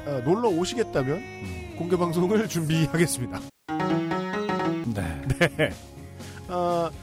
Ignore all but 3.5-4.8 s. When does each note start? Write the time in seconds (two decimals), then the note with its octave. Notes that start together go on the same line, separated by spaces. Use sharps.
3.69 D#3
3.80 F#3
3.90 E3
4.11 F#3
4.33 G#3
4.49 F#3
4.59 F#3
4.65 E3